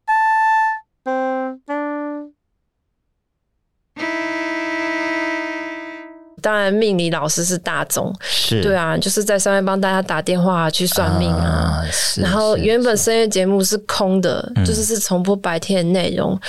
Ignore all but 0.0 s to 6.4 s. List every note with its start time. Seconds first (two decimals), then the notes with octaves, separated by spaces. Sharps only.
0.09 A5
1.06 C4
1.69 D4
3.97 D#4 E4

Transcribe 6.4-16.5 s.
当然，命理老师是大宗，是对啊，就是在上面帮大家打电话去算命啊。啊然后原本深夜节目是空的，就是是重播白天的内容。